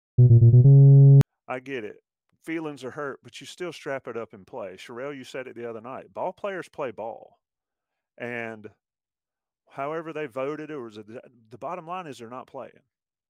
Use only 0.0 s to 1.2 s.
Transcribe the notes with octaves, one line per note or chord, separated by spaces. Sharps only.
B2
A#2
A#2
B2
C#3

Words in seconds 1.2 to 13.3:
I get it feelings are hurt, but you still strap it up and play. Sherelle, you said it the other night. Ball players play ball. And however they voted, it was the bottom line is they're not playing.